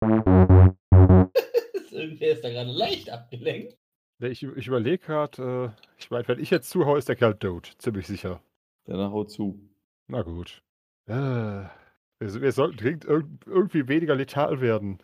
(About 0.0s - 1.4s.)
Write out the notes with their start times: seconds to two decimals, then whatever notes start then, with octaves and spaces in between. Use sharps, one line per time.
0.02 A2
0.26 F#2
0.49 F#2
0.92 F#2
1.09 F#2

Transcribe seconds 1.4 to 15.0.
Irgendwer ist da gerade leicht abgelenkt. ich, ich überlege gerade, äh, ich meine, wenn ich jetzt zuhaue, ist der Kerl tot. Ziemlich sicher. Dann haut zu. Na gut. Äh, wir, wir sollten dringend irg irgendwie weniger letal werden.